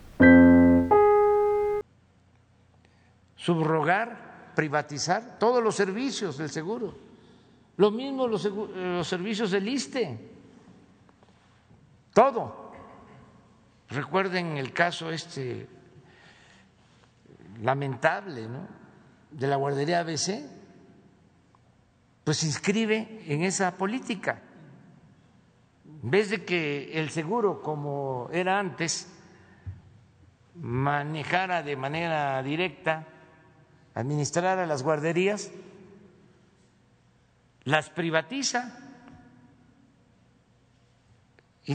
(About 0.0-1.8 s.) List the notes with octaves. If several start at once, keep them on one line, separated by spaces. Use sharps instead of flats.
F2 C4 G6 B6
G#4